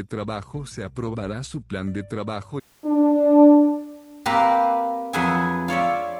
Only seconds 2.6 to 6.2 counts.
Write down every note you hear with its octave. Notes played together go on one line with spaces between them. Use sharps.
D4
A#3 C4 G4 A#4 B4
F2 F#3 G#4 B4 E5 G#5
F4 C#5 D5 E5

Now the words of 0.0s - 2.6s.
trabajo se aprobará su plan de trabajo